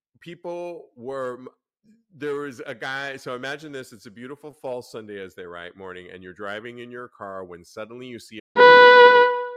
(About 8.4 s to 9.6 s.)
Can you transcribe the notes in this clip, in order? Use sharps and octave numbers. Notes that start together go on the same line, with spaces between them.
B4